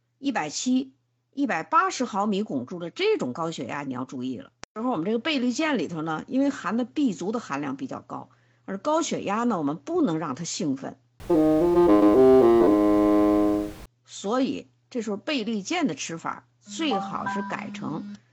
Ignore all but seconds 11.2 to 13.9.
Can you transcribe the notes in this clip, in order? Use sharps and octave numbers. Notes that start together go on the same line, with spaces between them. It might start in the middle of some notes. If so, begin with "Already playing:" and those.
F3
D#3
F3
F3
G#2
G#2
C3
A#2
F2
G#2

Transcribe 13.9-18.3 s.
所以这时候倍立健的吃法最好是改成